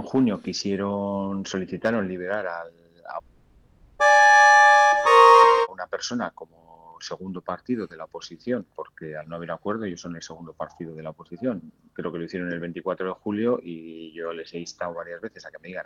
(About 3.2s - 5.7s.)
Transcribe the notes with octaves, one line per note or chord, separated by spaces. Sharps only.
D5 G#5 D6
A#4 C5 A#5 C#6 D#6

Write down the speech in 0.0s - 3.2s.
junio quisieron, solicitaron liberar a